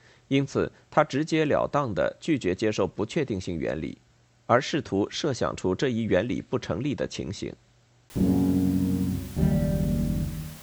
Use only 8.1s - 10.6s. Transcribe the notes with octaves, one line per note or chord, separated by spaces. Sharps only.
C2 F#2 A#2 C#3
F#1 D#2 G3